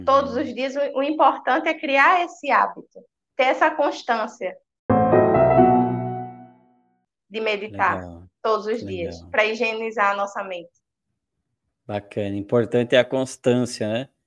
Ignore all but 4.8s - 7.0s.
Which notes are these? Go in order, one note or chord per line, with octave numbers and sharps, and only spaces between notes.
A1 C5
A2 F#3 D#5
C2 E5
E5
B2 F#3 F#5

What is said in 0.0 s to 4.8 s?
Todos os dias. O, o, importante é criar esse hábito, ter essa constância